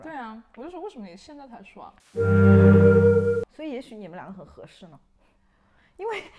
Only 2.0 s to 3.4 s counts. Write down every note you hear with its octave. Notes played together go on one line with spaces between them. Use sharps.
G2 E3 G3 A#4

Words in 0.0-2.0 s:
对啊，我就说为什么你现在才说啊？